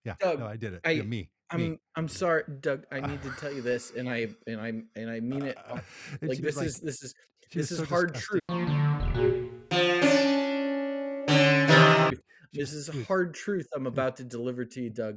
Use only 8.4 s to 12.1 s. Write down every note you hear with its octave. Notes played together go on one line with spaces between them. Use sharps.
F3 A#3 C#6
D3
E1
A#2 F#4 G#4
F3
C#4 D4
D3 C#4
C3 D#3 E3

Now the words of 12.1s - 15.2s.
truth. This is hard truth. I'm about to deliver to you, Doug.